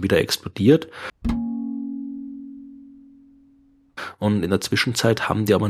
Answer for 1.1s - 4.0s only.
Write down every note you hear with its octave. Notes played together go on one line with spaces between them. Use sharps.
A#3 C#4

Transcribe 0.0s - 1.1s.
wieder explodiert